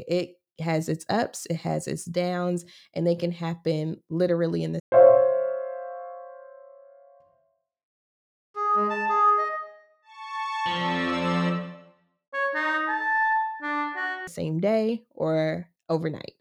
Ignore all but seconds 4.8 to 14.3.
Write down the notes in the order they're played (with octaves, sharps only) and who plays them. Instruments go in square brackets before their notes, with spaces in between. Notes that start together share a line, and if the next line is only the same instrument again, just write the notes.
[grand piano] C5 C#5 E5 F5
[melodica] G#4
G#3
A5
G#4
D#5
[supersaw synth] A5 C#6
[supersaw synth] F2 D5 E6 [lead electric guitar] F3
[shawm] C#5
D#4
A5
D4
F#4